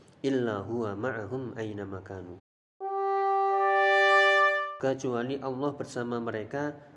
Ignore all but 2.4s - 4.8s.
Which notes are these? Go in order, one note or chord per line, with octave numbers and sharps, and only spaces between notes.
G4
D5